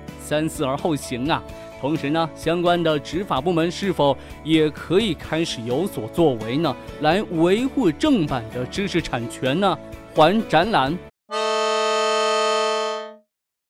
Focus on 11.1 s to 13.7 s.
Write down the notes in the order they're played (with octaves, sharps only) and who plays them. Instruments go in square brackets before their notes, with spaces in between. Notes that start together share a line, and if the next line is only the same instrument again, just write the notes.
[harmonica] A3 D#5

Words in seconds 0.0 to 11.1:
三思而后行啊！同时呢，相关的执法部门是否也可以开始有所作为呢？来维护正版的知识产权呢？还展览